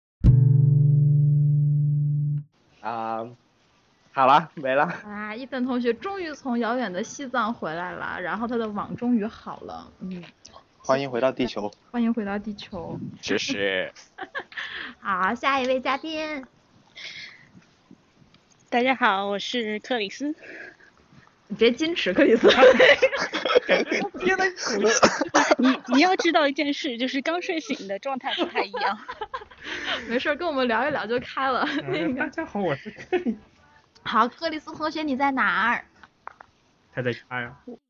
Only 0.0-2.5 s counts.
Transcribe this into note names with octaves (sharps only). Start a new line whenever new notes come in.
B2 D3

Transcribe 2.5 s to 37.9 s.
啊，好了，没了。啊，伊森同学终于从遥远的西藏回来了，然后他的网终于好了，嗯。欢迎回到地球。欢迎回到地球。谢谢。好，下一位嘉宾。大家好，我是克里斯。你别矜持，克里斯。你你要知道一件事，就是刚睡醒的状态不太一样。没事，跟我们聊一聊就开了。大家好，我是克里。好，克里斯同学，你在哪儿？他在家呀。